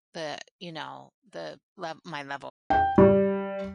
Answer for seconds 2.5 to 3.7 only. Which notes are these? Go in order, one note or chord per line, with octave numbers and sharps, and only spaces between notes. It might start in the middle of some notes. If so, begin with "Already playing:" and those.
G5
G3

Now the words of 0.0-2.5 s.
the, you know, the my level